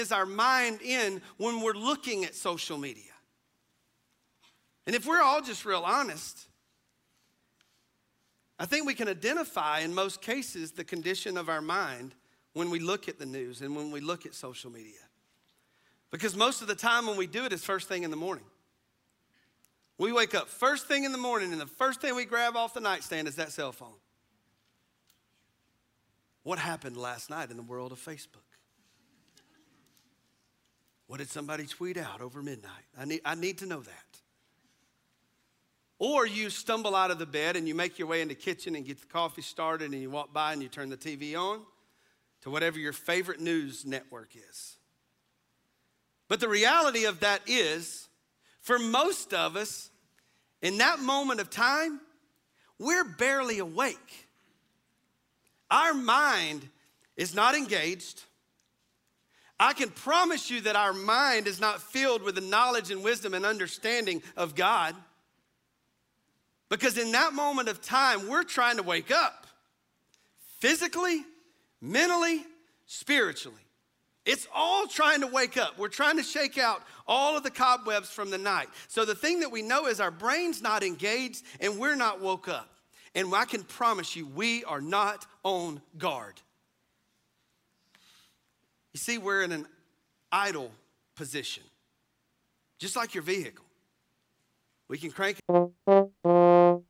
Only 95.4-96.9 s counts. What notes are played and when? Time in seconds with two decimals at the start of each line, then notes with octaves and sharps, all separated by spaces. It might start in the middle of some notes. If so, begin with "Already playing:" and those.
95.49 F3
95.87 G3
96.25 F3